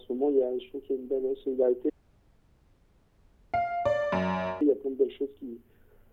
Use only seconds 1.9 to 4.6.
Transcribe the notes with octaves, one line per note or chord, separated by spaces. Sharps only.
F5
D5
F#2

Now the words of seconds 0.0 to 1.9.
ce moment, il y a, je trouve qu'il y a une belle solidarité,